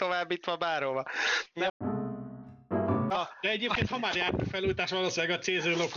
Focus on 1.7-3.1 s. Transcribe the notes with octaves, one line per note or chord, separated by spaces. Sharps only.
C2 B2 G#3 A3
G2 F#3 A#3 E4 G#4
C#2 A2 F#3 B3 C#4 D6